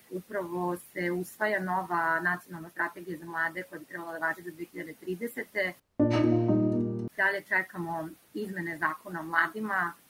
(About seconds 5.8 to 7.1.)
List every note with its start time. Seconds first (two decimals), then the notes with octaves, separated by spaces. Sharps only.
5.99 A#2 D4
6.15 D#4
6.24 A#2
6.32 F4
6.48 G3 D#4
6.73 A#3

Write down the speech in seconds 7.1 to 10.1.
Dalje čekamo izmene zakona o mladima